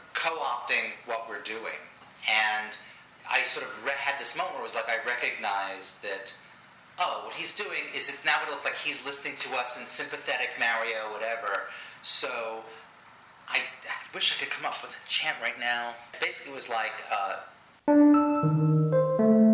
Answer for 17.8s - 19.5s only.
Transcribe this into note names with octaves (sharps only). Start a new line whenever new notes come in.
D4
E6
D#3
C5
A3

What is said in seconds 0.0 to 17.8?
co-opting what we're doing, and I sort of re- had this moment where it was like I recognized that. Oh, what he's doing is it's now going to look like he's listening to us in sympathetic Mario, whatever. So I, I wish I could come up with a chant right now. Basically, it was like, uh,